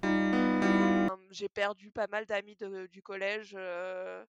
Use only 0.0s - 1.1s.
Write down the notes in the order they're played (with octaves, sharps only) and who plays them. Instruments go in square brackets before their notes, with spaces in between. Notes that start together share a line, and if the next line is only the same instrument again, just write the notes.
[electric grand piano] G3 [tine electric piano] D#4 F4
[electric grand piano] B3
[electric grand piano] G3 [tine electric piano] E4 F#4
[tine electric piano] F4 G4